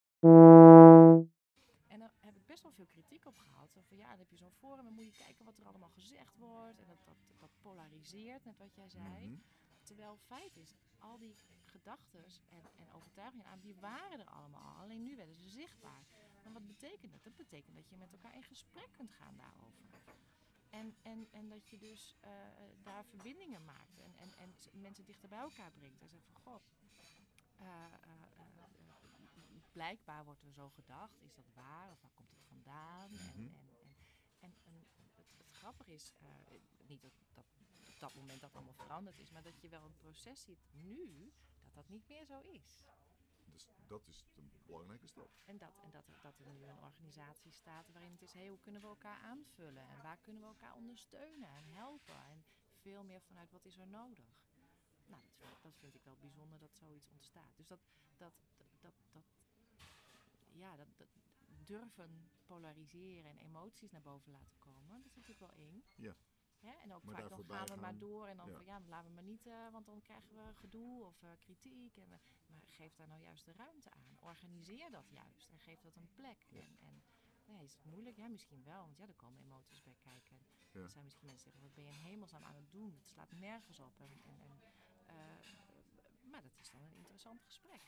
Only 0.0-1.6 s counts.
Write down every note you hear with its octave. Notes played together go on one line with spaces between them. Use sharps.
E3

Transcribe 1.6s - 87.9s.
En daar heb ik best wel veel kritiek op gehad. Van ja, dan heb je zo'n forum en moet je kijken wat er allemaal gezegd wordt. En dat, dat, dat polariseert, net wat jij zei. Mhm. Terwijl feit is, al die gedachten en, en overtuigingen aan, die waren er allemaal al. Alleen nu werden ze zichtbaar. Maar wat betekent dat? Dat betekent dat je met elkaar in gesprek kunt gaan daarover. En, en, en dat je dus eh, daar verbindingen maakt en, en, en mensen dichter bij elkaar brengt. En zegt van, god, eh, eh, blijkbaar wordt er zo gedacht. Is dat waar? Of waar komt het vandaan? Mhm. En, en, en, en, en het, het grappige is, niet dat, dat op dat moment dat allemaal veranderd is, maar dat je wel een proces ziet nu dat dat niet meer zo is. Dus dat is een belangrijke stap. En dat, en dat, er, dat er nu een organisatie staat waarin het is, hey, hoe kunnen we elkaar aanvullen en waar kunnen we elkaar ondersteunen en helpen en veel meer vanuit wat is er nodig. Nou, dat vind, dat vind ik wel bijzonder dat zoiets ontstaat. Dus dat, dat, dat, dat, ja, dat, dat durven polariseren en emoties naar boven laten komen, dat is natuurlijk wel eng. Ja. Hè? En ook Maar vaak dan gaan we maar door en dan ja. van ja, laten we maar niet, eh, want dan krijgen we gedoe of eh, kritiek. En we, maar geef daar nou juist de ruimte aan. Organiseer dat juist en geef dat een plek. Ja. En, en ja, is het moeilijk? Ja, misschien wel, want ja, er komen emoties bij kijken. Ja. Er zijn misschien mensen die zeggen, wat ben je in hemelsnaam aan het doen? Het slaat nergens op. En, en, eh, maar dat is dan een interessant gesprek.